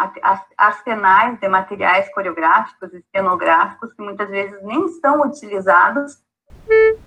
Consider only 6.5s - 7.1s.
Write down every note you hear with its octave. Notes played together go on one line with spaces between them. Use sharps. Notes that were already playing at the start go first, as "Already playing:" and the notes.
A4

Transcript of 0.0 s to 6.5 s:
arsenais de materiais coreográficos e cenográficos que muitas vezes nem são utilizados